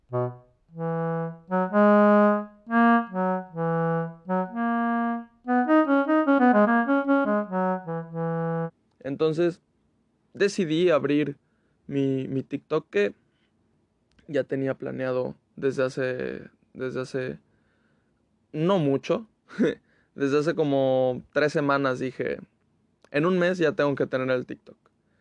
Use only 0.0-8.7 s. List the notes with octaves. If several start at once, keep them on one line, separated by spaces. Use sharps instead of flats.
B2
E3
F#3
G#3
A#3
F#3
E3
F#3
A#3
B3
D#4
C#4
D#4
C#4
B3
G#3
A#3
C#4
C#4
G#3
F#3
E3
E3